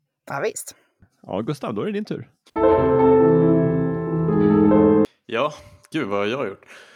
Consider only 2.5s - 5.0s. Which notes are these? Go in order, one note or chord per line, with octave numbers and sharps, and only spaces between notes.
E4 A4
C5
A4
C3
C4 A4
E3
E4
C3
C4
E3
G#2 G#4
G#2 A4
A4
A3 C5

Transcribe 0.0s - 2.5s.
Ja, visst. Ja, Gustav, då är det din tur.